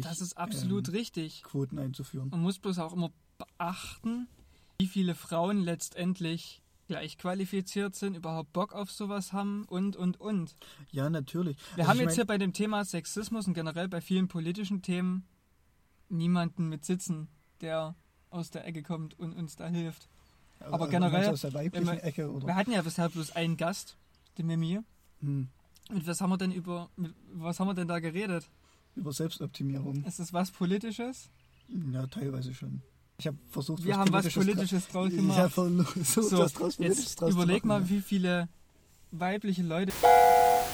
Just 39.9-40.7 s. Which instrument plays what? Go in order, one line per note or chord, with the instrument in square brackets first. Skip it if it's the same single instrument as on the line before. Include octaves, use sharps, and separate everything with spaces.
[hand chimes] B4 F5 F#5 G#5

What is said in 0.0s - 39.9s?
Das ist absolut ähm, richtig. Quoten einzuführen. Man muss bloß auch immer beachten, wie viele Frauen letztendlich gleich qualifiziert sind, überhaupt Bock auf sowas haben und, und, und. Ja, natürlich. Wir Also haben jetzt mein- hier bei dem Thema Sexismus und generell bei vielen politischen Themen niemanden mit sitzen, der aus der Ecke kommt und uns da hilft. aber also generell, meinst du aus der weiblichen wir- Ecke oder? Wir hatten ja bisher bloß einen Gast, den Mimi. Hm. Und was haben wir denn über, mit- was haben wir denn da geredet? Über Selbstoptimierung. Ist das was Politisches? Ja, teilweise schon. Ich habe versucht, Wir haben was dra- Politisches draus Ich gemacht. habe versucht, So, was draus Politisches jetzt draus überleg mal, wie viele weibliche Leute